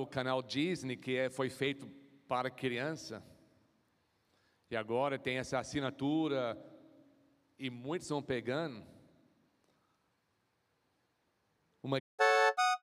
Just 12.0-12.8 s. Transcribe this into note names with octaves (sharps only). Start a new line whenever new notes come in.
A4 C#5 F#5 A5
F#5 D#6